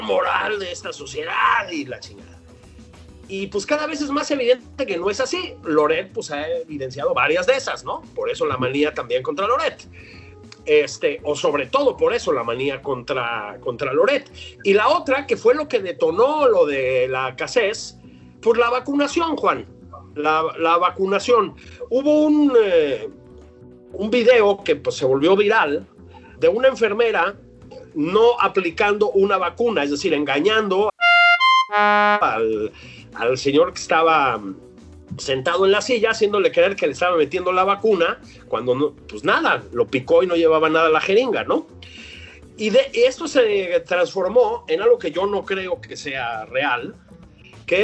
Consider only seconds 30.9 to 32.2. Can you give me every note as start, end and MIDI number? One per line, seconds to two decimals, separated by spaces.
31.01 31.34 77
31.40 31.61 84
31.71 32.15 56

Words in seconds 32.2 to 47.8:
al, al señor que estaba sentado en la silla, haciéndole creer que le estaba metiendo la vacuna, cuando no, pues nada, lo picó y no llevaba nada la jeringa, ¿no? Y de esto se transformó en algo que yo no creo que sea real, que